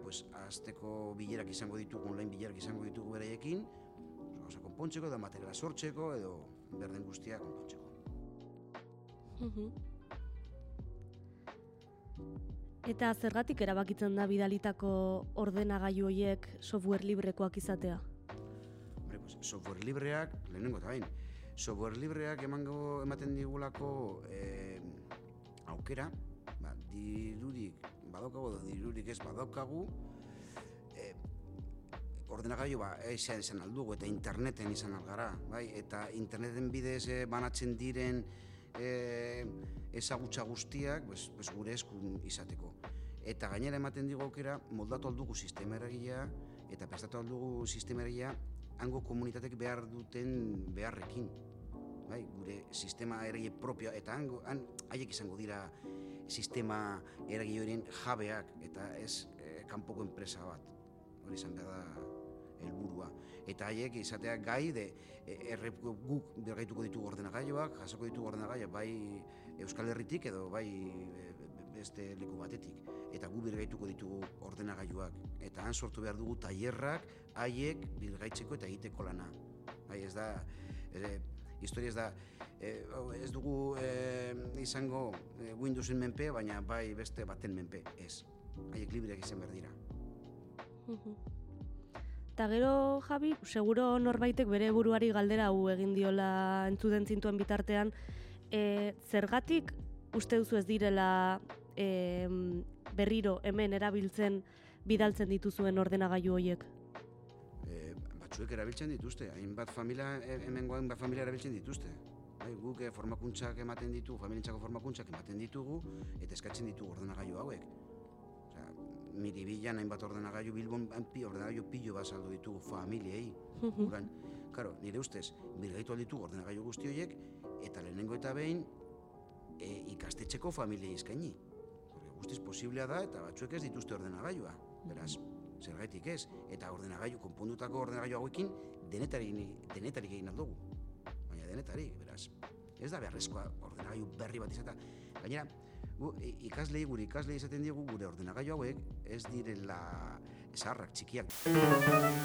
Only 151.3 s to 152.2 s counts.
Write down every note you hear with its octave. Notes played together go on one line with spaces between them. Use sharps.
E3
D#3
D3
C#3 C#5
D5
D3
D#5
E5